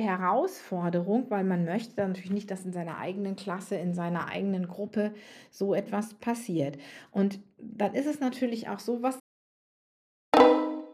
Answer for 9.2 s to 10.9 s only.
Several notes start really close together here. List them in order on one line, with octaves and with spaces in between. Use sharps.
D#4 C4 B4